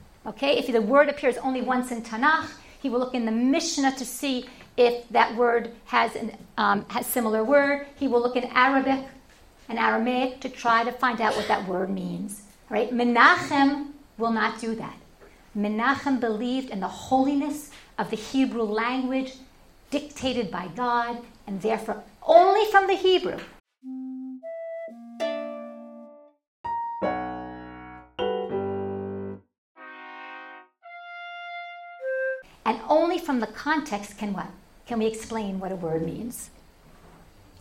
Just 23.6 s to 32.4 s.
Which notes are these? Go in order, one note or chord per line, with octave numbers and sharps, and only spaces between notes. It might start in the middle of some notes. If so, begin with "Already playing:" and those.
C4
E5
A#3
D4 D5 E5
A#5
B1 C#5 F#5
G3 F#4 A4 B4 F7 G7
G1 G3
C4 D#4 F#4
F5
C5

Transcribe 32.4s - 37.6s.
and only from the context can what? Can we explain what a word means?